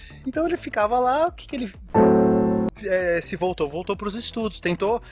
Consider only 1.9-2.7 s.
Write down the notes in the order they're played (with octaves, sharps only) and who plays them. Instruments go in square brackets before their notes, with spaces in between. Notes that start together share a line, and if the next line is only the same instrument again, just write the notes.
[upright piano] A2 F#3 A3 C4 A5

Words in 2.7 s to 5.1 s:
eh, se voltou? Voltou pros estudos, tentou.